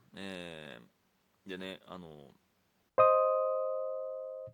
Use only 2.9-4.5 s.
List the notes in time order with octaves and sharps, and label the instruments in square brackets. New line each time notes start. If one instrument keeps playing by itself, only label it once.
[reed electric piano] C5 D#5 D#6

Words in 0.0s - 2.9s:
えー、でね、あの